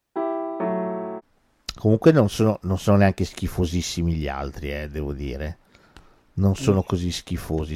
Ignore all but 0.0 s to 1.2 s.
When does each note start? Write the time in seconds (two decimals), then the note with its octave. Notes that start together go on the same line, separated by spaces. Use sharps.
0.16 E4 G4
0.60 F#3 A3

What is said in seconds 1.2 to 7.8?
Comunque non sono, non sono neanche schifosissimi gli altri, eh, devo dire. Non sono così schifosi.